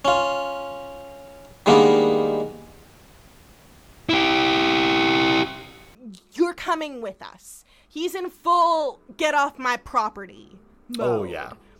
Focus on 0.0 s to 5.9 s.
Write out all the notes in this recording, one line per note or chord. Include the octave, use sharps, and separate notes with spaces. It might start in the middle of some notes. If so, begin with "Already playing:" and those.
C#4 F4
D#3 G3 G#3 A#3 B3 D4
E4 G4